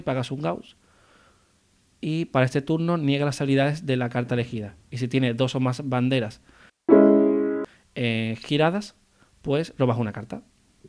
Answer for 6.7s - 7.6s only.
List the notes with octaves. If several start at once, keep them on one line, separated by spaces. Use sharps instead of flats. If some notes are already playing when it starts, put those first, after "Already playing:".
G#3 C#4 E4